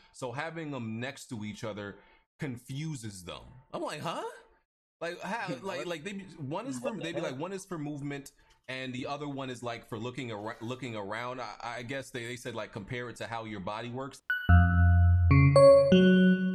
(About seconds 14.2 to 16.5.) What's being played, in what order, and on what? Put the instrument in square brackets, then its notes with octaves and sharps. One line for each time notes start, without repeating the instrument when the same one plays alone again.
[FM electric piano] F#6
F2
C#3
C#5
F#3